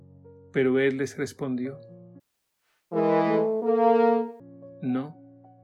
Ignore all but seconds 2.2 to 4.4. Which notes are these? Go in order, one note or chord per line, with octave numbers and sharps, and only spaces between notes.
E3 G#3 A#4
A3
A#3 A4